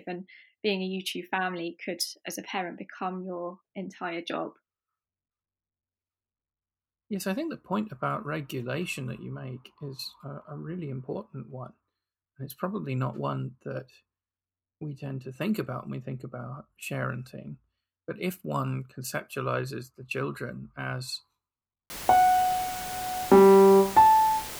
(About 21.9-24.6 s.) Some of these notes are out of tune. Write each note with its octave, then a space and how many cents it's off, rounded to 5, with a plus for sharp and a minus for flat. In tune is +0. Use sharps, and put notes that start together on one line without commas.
F#5 -10
G3 -10
A5 -10